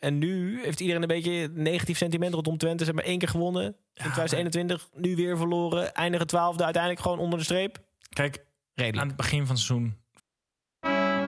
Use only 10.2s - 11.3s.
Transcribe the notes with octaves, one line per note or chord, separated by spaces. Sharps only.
G3 C#4 E4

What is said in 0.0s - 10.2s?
En nu heeft iedereen een beetje negatief sentiment rondom Twente. Ze hebben één keer gewonnen. In 2021 nu weer verloren. Eindigen twaalfde. Uiteindelijk gewoon onder de streep. Kijk, Redelijk. aan het begin van het seizoen